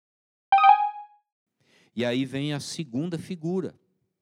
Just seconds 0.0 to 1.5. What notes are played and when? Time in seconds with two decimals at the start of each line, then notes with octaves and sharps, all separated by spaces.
0.52 G5
0.58 D#6
0.63 G5
0.69 G#5